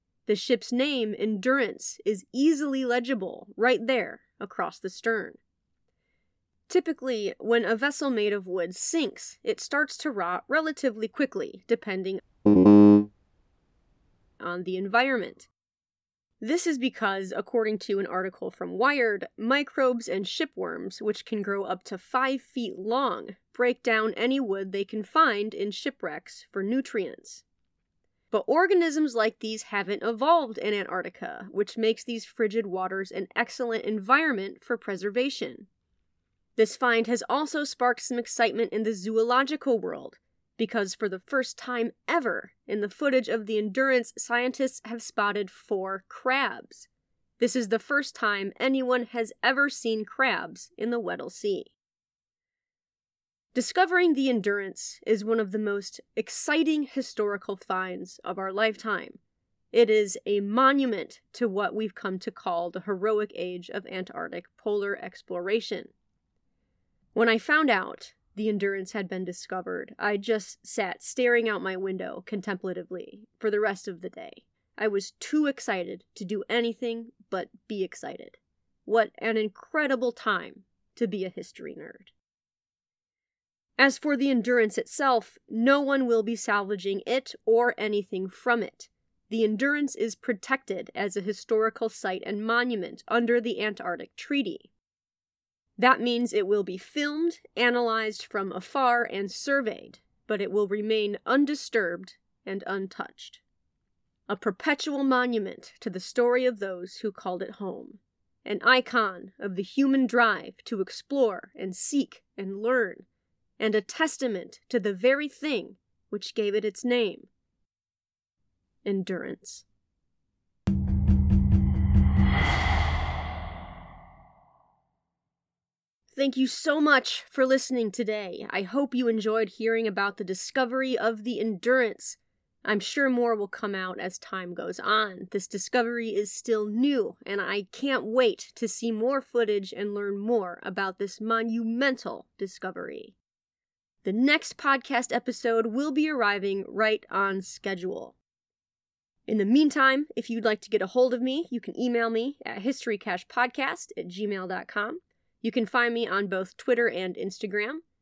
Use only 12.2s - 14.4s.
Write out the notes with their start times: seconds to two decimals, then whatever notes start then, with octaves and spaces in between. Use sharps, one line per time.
12.46 G#2
12.55 F#2
12.65 G#2